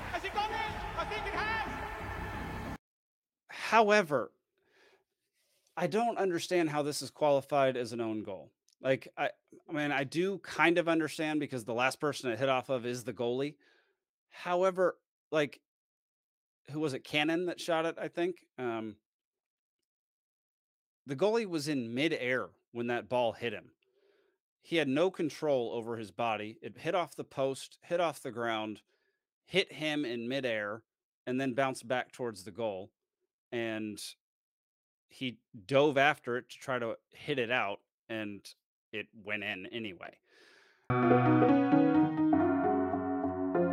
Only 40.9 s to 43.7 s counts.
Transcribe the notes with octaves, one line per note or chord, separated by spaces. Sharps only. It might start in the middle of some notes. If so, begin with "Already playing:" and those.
Already playing: B2
F4
B3
D#4
B3
C#4
D#3 C#4
D#4
D#3
D#4
F#2
F4
G#3 F#4
F#2
F#2
F3 F4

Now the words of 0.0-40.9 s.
Has it gone in? I think it has. However, I don't understand how this is qualified as an own goal. Like I, I mean, I do kind of understand because the last person it hit off of is the goalie. However, like, who was it? Cannon that shot it, I think. Um, the goalie was in midair when that ball hit him. He had no control over his body. It hit off the post, hit off the ground, hit him in midair, and then bounced back towards the goal. And he dove after it to try to hit it out, and it went in anyway.